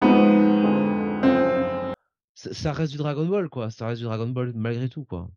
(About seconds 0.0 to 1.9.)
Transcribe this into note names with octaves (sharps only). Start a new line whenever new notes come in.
G#2 F3 G#3 B3 C4 D#4
F2 D3 F3 G#3
F#2 C#3 F3 C4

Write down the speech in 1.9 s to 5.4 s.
ça, reste du Dragon Ball quoi, ça reste du Dragon Ball malgré tout quoi.